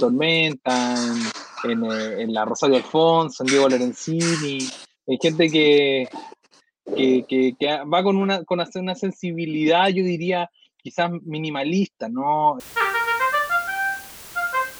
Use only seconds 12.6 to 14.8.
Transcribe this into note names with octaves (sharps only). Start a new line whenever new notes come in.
A#4
G4
A#4
A#4
C5
D5
F5
G5
F5
C5